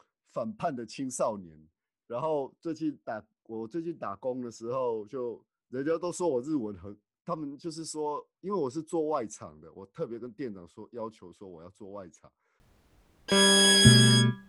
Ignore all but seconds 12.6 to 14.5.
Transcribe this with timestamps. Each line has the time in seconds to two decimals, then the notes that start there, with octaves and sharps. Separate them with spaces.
13.32 G3 G#6
13.85 B2 A3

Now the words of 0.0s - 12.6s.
反叛的青少年。然后最近打我最近打工的时候，就人家都说我日文很，他们就是说，因为我是做外场的，我特别跟店长说，要求说我要做外场。